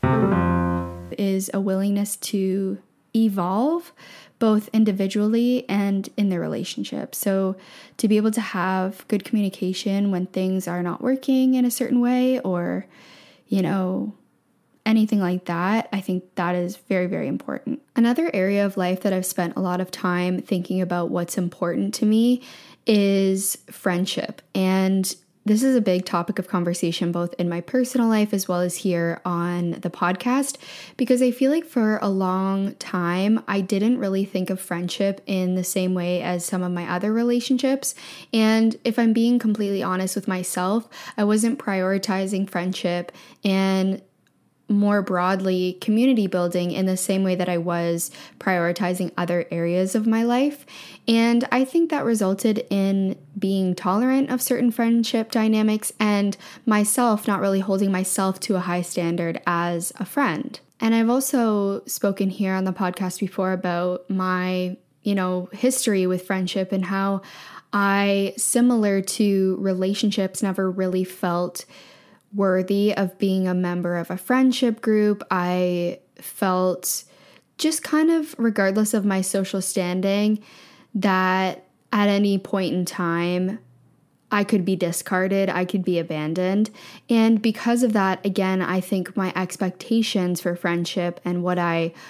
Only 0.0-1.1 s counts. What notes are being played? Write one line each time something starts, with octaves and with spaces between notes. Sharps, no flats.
C3
A3
G3
F2